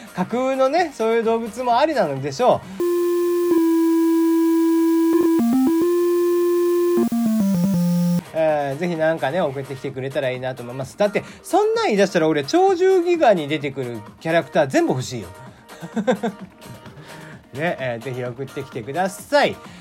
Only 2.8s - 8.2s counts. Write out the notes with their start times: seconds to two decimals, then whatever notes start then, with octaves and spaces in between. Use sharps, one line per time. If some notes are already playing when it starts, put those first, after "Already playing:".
Already playing: F4
3.51 E4
5.13 F4
5.24 E4
5.39 A#3
5.53 C4
5.67 E4
5.82 F4
6.97 A#3
7.11 A#3
7.26 A3
7.40 G3
7.55 F3
7.64 G3
7.74 F3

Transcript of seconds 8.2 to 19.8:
えー、ぜひなんかね、送ってきてくれたらいいなと思います。だって、そんなん言い出したら俺、超獣ギガに出てくるキャラクター全部欲しいよ。ね、えー、ぜひ送ってきてください。